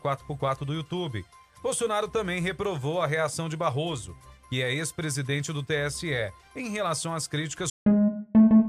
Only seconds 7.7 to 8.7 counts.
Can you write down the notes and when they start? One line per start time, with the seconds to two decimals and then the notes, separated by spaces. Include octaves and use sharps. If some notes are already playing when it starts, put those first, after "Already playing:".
7.86 G#3
8.35 A3
8.51 A3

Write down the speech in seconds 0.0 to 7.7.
4x4 do YouTube. Bolsonaro também reprovou a reação de Barroso, que é ex-presidente do TSE, em relação às críticas